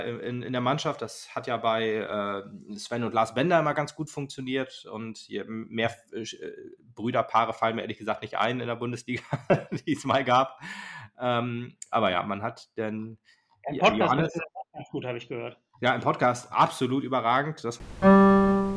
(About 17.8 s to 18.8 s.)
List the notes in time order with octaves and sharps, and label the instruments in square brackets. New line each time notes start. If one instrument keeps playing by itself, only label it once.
[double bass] G3